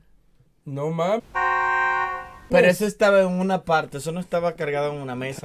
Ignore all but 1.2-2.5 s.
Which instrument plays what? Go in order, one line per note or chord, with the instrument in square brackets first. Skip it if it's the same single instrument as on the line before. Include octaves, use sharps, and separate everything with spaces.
[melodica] F#4 C5 G5 A#5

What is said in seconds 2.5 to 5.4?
Pero eso estaba en una parte, eso no estaba cargado en una mesa.